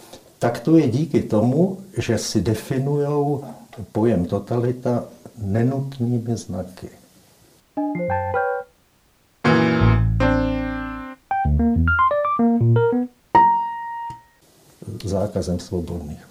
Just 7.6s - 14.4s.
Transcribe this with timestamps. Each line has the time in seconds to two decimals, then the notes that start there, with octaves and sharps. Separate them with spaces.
7.77 D4 D#5 G#5
7.95 F3 C5 C7
8.08 F#2 G5 A5
8.34 B4 C#5 G5 F6 G6
9.44 F#2 A#2 E3
9.81 A1
10.20 C4 D4
11.31 G5
11.45 D2
11.59 A#3
11.76 E2
11.88 F6
11.99 C6
12.11 D5
12.25 D6
12.39 A#3
12.61 A#2
12.76 A#4
12.92 B3
13.35 A#5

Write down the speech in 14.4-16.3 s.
Zákazem svobodných